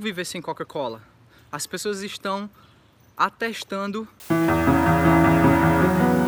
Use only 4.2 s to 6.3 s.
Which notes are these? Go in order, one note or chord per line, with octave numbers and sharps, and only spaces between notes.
E3
E2
C#3
E2
E3
E2
C#3
E2
F#3
B3